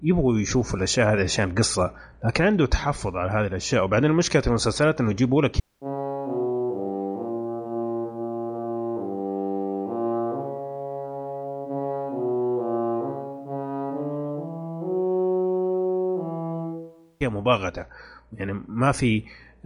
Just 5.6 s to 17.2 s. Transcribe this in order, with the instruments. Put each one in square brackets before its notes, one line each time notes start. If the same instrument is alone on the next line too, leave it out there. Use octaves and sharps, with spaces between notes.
[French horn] C#3
B2
G2
A#2
A#2
A#2
A#2
G2
A#2
C#3
C#3
B2
A#2
C#3
C#3
D3
E3
F#3
E3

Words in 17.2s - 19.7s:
اياها مباغتة. يعني ما في